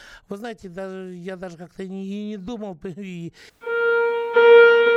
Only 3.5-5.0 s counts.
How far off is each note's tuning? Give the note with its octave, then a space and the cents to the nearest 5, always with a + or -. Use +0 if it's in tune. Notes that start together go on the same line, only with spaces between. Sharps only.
A#4 +5
A#4 +10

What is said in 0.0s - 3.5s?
Вы знаете, даже, я даже как-то и не, не думал, и,